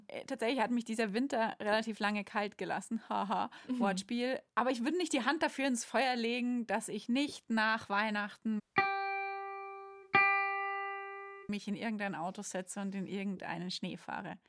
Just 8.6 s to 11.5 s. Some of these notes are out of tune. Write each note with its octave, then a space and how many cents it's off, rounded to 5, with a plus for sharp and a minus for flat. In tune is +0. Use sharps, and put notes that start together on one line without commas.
G4 +5
G4 +15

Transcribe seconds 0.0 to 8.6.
äh, tatsächlich hat mich dieser Winter relativ lange kalt gelassen. Haha, mhm. Wortspiel. Aber ich würde nicht die Hand dafür ins Feuer legen, dass ich nicht nach Weihnachten